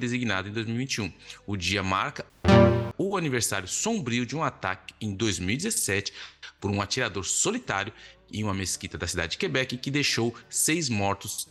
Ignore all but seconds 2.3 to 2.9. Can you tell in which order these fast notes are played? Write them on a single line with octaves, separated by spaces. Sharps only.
F2 G3 A#2